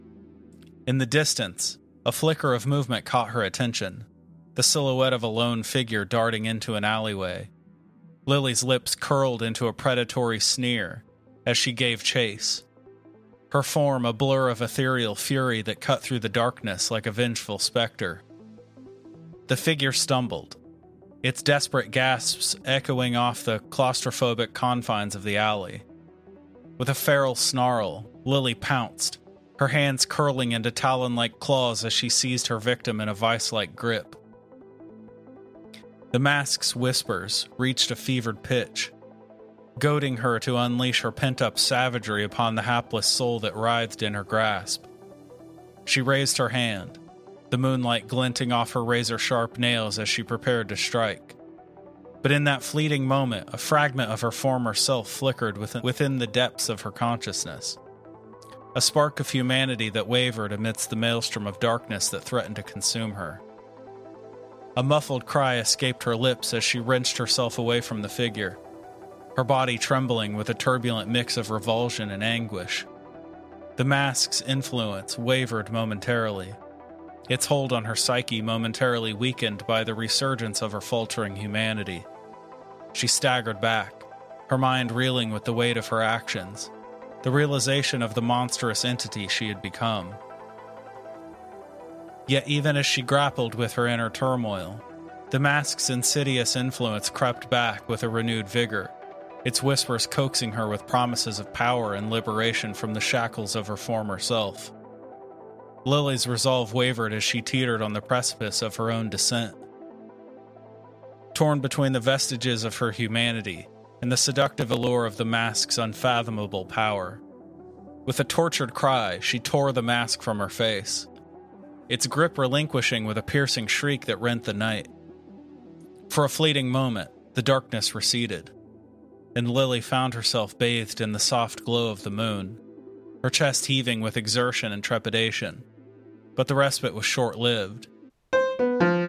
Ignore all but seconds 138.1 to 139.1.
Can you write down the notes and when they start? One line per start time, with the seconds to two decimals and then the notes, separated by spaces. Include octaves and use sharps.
138.33 C5
138.59 B3
138.80 F3